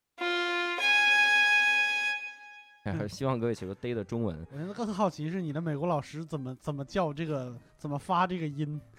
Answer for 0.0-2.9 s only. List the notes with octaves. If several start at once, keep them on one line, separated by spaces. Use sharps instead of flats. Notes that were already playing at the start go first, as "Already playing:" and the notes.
F4
G#5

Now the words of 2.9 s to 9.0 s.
希望各位写出呆的中文。我现在更好奇是你的美国老师怎么怎么叫这个，怎么发这个音